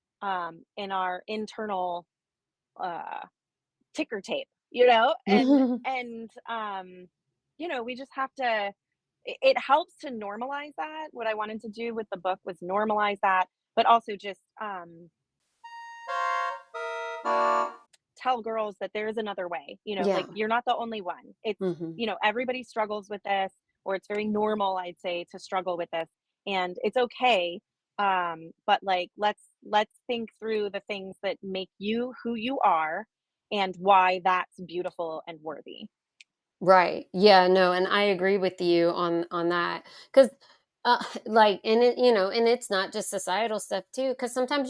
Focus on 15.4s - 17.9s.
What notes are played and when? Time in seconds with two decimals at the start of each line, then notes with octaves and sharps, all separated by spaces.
15.64 A#5
16.08 C5 C#5 F5 A#5 C6
16.74 A#4 E5 D#6
17.25 A#3 D4 E4 F#4 D5 F6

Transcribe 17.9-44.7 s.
tell girls that there is another way. You know, Yeah. like you're not the only one. It's Mhm. you know everybody struggles with this, or it's very normal, I'd say, to struggle with this, and it's okay. Um, but like let's let's think through the things that make you who you are and why that's beautiful and worthy. Right. Yeah, no, and I agree with you on on that. Cuz uh like and it you know, and it's not just societal stuff too cuz sometimes